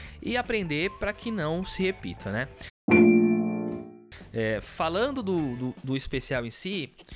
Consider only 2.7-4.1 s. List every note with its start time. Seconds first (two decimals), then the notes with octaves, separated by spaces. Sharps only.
2.88 A#1 A3 F4 D7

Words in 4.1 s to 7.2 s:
É, falando do, do, do especial em si,